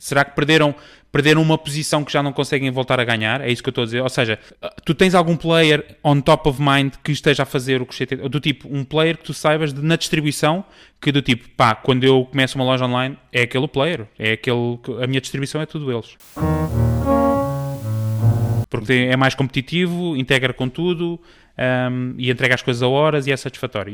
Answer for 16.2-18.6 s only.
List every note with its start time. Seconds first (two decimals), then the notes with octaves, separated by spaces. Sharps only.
16.37 E2 D#3
16.71 D#2 A#2
17.06 A#3 C#4
17.39 C#3
17.79 A2
18.18 G#1 A#2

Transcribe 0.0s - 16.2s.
Será que perderam, perderam uma posição que já não conseguem voltar a ganhar? É isso que eu estou a dizer. Ou seja, tu tens algum player on top of mind que esteja a fazer o que o CTT, do tipo, um player que tu saibas de, na distribuição, que do tipo, pá, quando eu começo uma loja online, é aquele o player, é aquele, que- a minha distribuição é tudo eles.